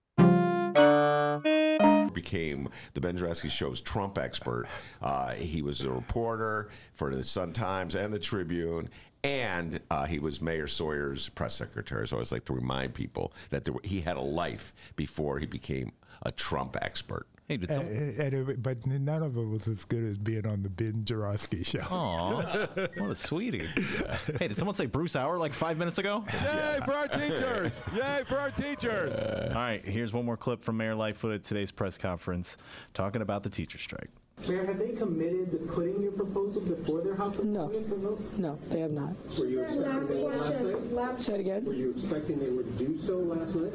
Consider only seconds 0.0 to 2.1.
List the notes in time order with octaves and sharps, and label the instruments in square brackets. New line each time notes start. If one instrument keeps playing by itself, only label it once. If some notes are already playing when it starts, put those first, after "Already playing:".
[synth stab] C#3 F3 G3 [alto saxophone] F4
[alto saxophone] D3 [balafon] D4 D5 [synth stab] C#6 D#6 F#6
[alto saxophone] D#4
[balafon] G#3 D4 [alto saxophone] D#5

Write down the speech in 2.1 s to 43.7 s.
became the Ben Joravsky Show's Trump expert, uh, he was a reporter for the Sun Times and the Tribune, and uh, he was Mayor Sawyer's press secretary. So I always like to remind people that there, he had a life before he became a Trump expert. Hey, did some- and, and it, but none of it was as good as being on the Ben Joravsky show. Aw, what a sweetie. Hey, did someone say Bruce Rauner like five minutes ago? Yay for our teachers! Yay for our teachers! All right, here's one more clip from Mayor Lightfoot at today's press conference talking about the teacher strike. Mayor, have they committed to putting your proposal before their House of No. Commons for vote? No, they have not. Were you expecting they would last night? Say it again. Were you expecting they would do so last night?